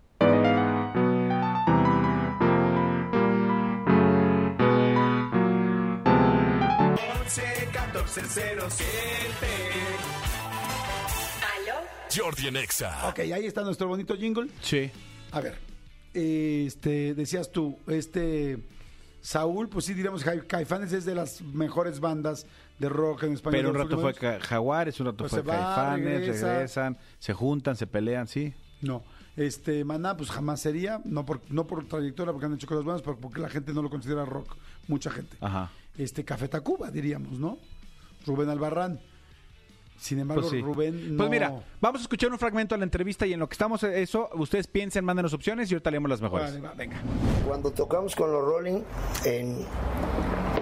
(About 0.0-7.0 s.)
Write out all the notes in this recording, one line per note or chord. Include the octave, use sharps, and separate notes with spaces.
G#2 E3 G#3 B3 D5
D#5
F5
F#5
B2 F#3 B3
G5
A5
A5
E2 C3 E3 G3 A#5
B5
B5
F2 C3 F3 A#3
B5
A#2 G3 A#3
B5
F#2 C#3 F#3 A3
B2 G#3 B3
B5
A#2 F#3 A#3
D2 C3 F3 G#3 B3 A5
G5
G#5
D3 F#3 A3 A5